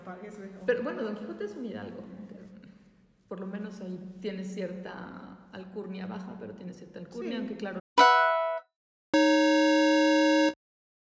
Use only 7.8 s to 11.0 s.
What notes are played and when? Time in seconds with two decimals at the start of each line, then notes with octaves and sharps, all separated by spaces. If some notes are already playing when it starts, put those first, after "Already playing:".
7.98 B4 E5 F#5
9.14 D#4 C#5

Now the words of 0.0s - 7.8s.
parece. Pero bueno, Don Quijote es un hidalgo. Por lo menos ahí tiene cierta alcurnia baja, pero tiene cierta alcurnia, aunque claro,